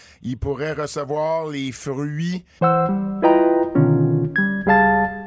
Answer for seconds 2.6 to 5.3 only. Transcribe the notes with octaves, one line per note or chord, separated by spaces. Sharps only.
E3 C5 F#5 E6
G3
E4 F4 B4 D#5 G5 A#5
B2 D3 D#3 C#4 F4
G3 G#6
C#2 G3 G#4 F5 A5 A6